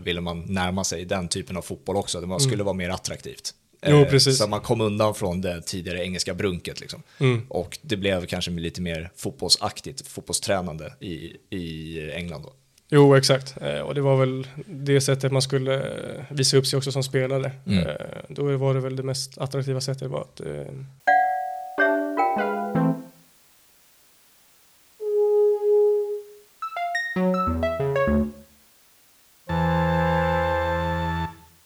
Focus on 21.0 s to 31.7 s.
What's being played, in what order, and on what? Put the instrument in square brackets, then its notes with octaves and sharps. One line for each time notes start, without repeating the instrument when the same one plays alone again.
[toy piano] D5 F5 F#5
[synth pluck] D4 [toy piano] G4 C#5 E5
[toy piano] F4 A#4 G5
[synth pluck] G#3 B4 F5
E3 A3 C4
[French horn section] G#4
[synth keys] E6
F5
A#6
F#3
E6
E2
E5
C#3
C#5
D2
[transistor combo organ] E2 A5 [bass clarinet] E3 [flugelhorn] C5